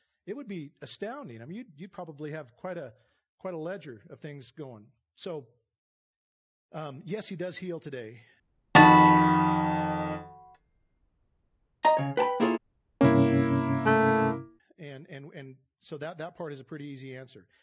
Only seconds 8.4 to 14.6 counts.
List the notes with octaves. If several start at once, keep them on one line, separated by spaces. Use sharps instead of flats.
F2 D#3 F#4 A5 B5
D#5 A#5
C#3 C#5
B4 G5 A5 B5
A#3 E4 F4 G#4 A4 C#5
G2 C3 A#3 C#4 E4
A3